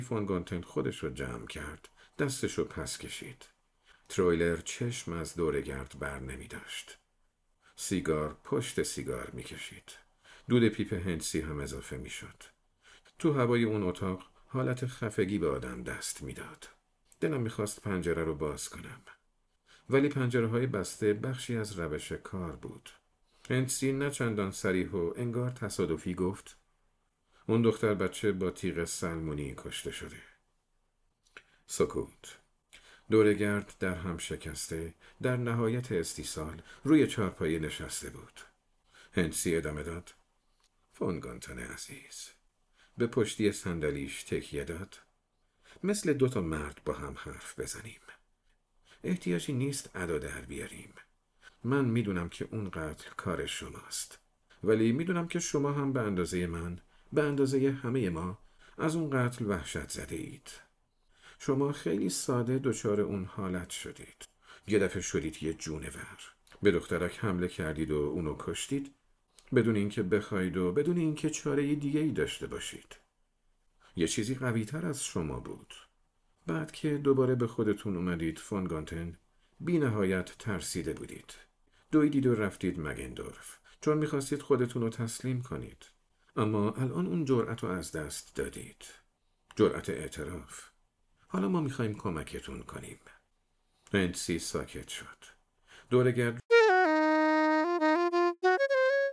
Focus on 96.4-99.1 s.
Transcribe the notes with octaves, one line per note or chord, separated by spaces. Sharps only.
A#4
A4
F#4
D#4
F4
D#4
F4
F4
F#4
C#5
C#5
C5
C#5